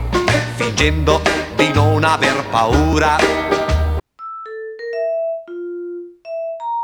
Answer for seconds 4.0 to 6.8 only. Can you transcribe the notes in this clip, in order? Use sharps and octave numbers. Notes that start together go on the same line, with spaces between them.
E6
A4
A#4
E5
F4
E5
A#5